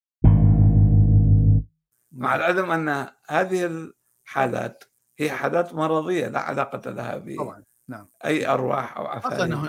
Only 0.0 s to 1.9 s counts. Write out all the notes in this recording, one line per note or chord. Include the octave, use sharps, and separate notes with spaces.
G#1 G2 A#2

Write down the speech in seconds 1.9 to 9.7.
مع نعم. العلم أن هذه الحالات هي حالات مرضية لا علاقة لها ب طبعا. نعم. أي أرواح أو عفاريت